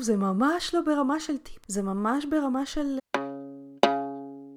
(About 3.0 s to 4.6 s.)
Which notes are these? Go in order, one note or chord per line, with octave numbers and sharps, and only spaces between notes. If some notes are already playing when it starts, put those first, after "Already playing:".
C#3
C#3